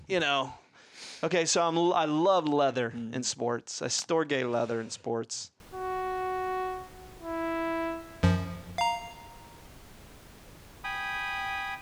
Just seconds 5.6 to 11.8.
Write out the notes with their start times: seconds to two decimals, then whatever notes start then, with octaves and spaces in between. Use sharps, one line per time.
5.73 F#4
7.20 E4
8.23 F#2 F3
8.78 F5 A#5
10.84 G5 G#5 B5 D#6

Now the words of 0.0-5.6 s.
You know. Okay, so I'm I love leather mm. in sports. I storge leather in sports.